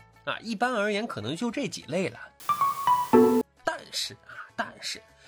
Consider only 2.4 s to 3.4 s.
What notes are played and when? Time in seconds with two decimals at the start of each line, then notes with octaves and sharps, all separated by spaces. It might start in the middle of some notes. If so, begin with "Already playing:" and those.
2.49 D6
2.61 C#6
2.87 B5
3.13 B3 F#4 A4 A5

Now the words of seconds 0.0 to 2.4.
啊。一般而言，可能就这几类了。